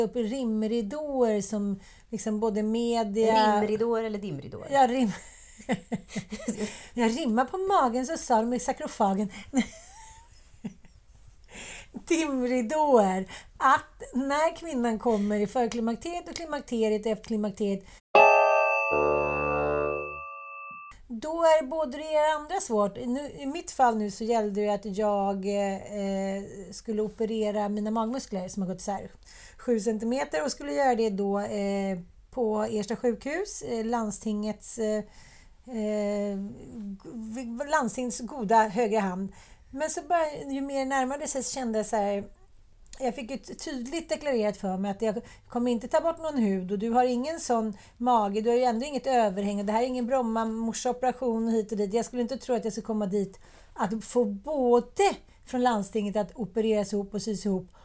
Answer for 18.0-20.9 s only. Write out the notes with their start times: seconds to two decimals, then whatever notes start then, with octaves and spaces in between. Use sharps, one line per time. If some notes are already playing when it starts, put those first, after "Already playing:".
18.15 G#4 C#5 D#5 E5 G5 A5 D6 E7
18.92 D2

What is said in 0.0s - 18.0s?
upp rimridåer som liksom både media... Rimridåer eller dimridåer? Jag, rim... jag rimmar på magen så sa de i sakrofagen. Dimridåer. Att när kvinnan kommer i förklimakteriet och klimakteriet och efter klimakteriet,